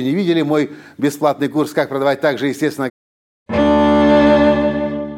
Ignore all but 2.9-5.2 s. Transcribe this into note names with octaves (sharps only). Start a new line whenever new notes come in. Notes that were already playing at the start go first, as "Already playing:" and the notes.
D2 D4